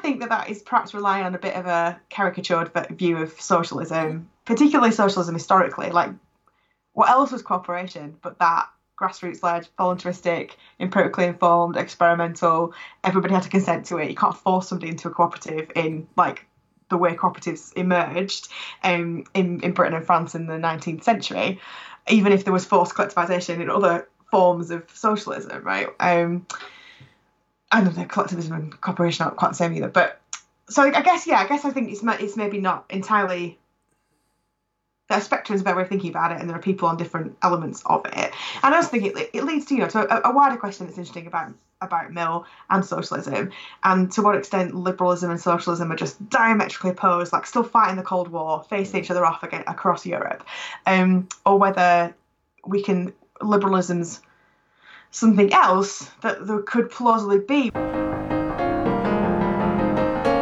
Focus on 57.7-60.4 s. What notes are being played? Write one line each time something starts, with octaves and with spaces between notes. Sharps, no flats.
G#1 C4 D#4
G#2 C4 D#4
G#1
G#1 C4 D#4
G#1
C#4 F4
G#2
F1 G3 A#3
F1 F3 G#3
F2 F3
F1 G3
F2 F3 G#3
F1 C4 D#4
D#2 C4 D#4
D#2
A#3 C#4